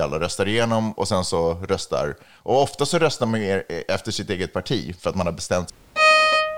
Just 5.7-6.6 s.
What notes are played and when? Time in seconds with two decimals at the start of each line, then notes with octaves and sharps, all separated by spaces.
5.98 D#5